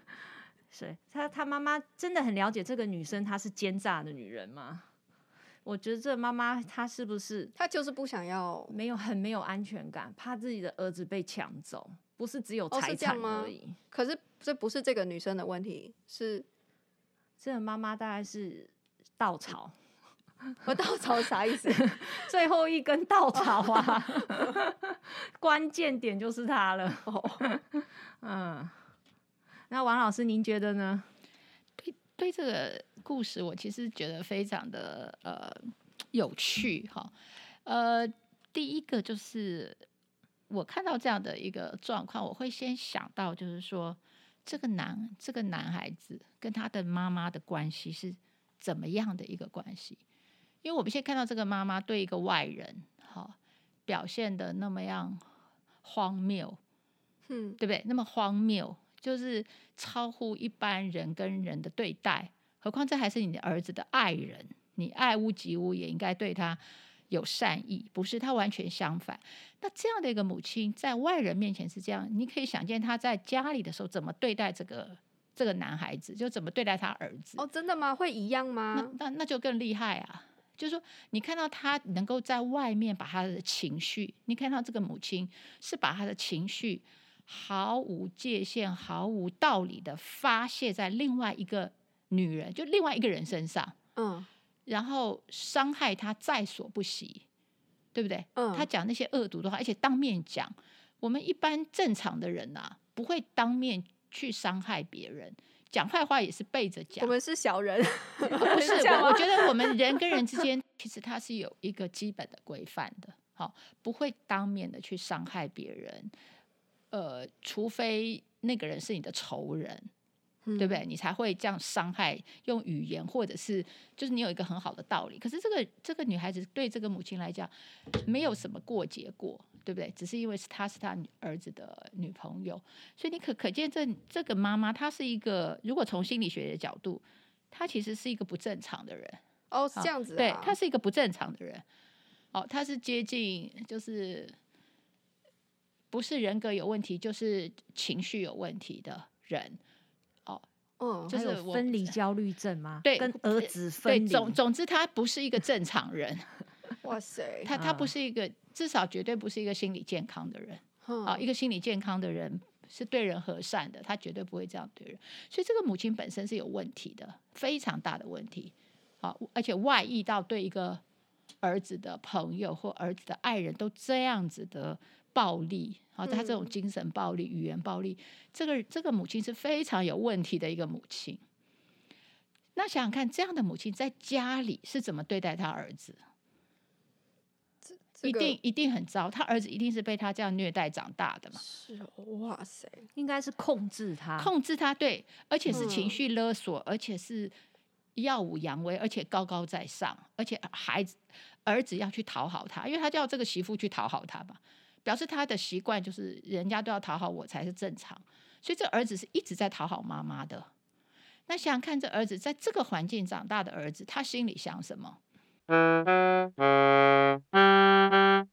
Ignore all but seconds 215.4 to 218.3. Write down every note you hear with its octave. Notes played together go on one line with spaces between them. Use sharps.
E3
F#3
C#3
G3
G3